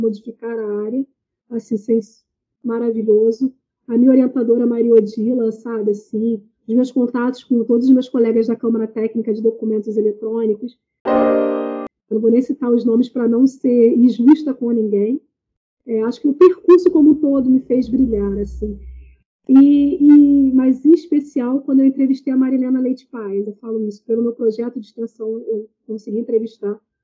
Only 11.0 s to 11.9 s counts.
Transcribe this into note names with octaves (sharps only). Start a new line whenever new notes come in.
A#3 D4 G4 C5 D#5